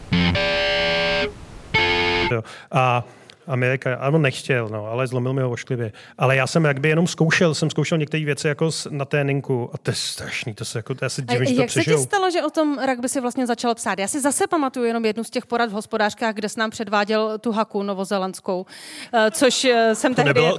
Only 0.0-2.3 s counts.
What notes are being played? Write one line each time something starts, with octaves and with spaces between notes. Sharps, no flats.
F2
G#4 D5
F4 A4